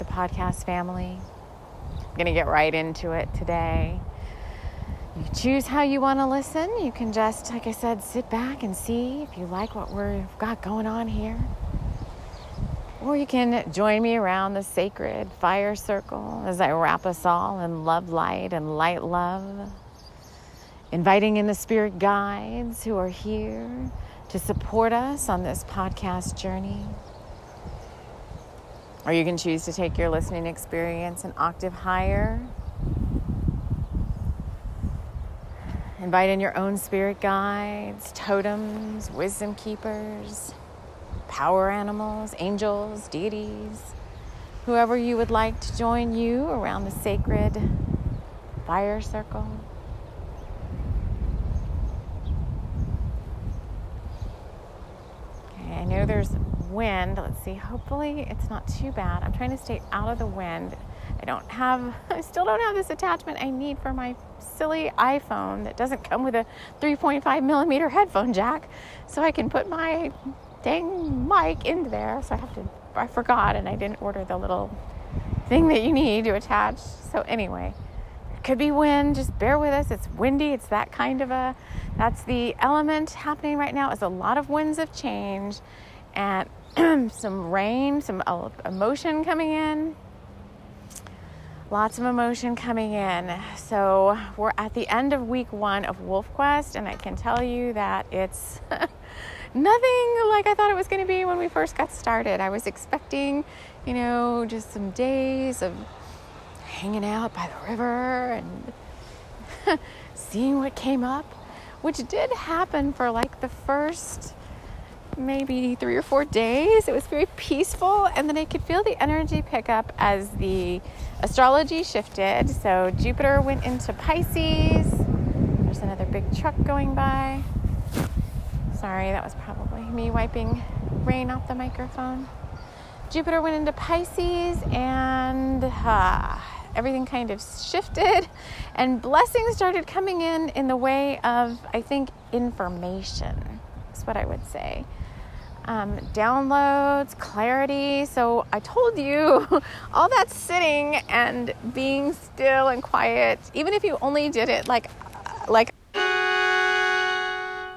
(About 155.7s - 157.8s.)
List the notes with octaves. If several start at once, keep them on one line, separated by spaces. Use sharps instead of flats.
F#4 G#4